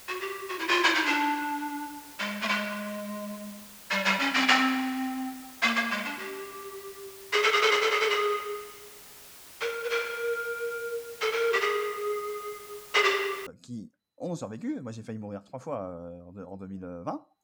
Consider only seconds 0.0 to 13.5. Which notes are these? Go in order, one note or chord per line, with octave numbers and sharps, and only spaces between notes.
F#4
G4
F#4
E4
F4
E4
D#4
D4
G#3
A3
G#3
G3
G3
C#4
C4
C4
A#3
A#3
G#3
D4
G4
G#4
A4
G#4
A4
G#4
A4
G#4
A4
G#4
A#4
B4
A#4
A4
A#4
G4
G#4
G#4
G4